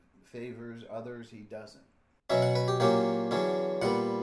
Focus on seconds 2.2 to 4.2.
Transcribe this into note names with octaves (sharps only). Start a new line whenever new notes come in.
B2 F#3 C#4 E5
F#5
B4
G4
A#2 F#3 A#3 C#4 G4
E2 D3 F#3 C#4
A#2 G3 B3 F#5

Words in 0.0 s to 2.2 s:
favors, others he doesn't.